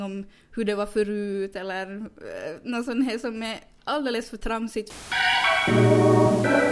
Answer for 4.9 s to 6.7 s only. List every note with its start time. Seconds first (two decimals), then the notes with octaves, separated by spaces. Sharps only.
5.12 F#5 G5 A#5 B5 F#6 G#6
5.44 E5 F#5 G5 C#6
5.67 A#2 G3 G#3 D#4 F#4
6.44 C#4 D4 B4 E5 G5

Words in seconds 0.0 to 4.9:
om hur det var förut eller eh, något sånt här som är alldeles för tramsigt